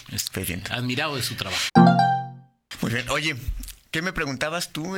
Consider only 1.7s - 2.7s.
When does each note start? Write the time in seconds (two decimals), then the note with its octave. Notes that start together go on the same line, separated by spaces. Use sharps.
1.75 C3 F3 A#3 G5
1.87 F5
1.99 G5